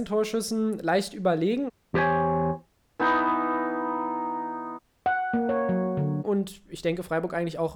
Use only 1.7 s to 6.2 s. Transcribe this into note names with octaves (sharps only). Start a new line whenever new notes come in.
E2 G4 C5 C#5 G#5
E3 B3 D#4
F#5
A#3
C#5
F#3
D3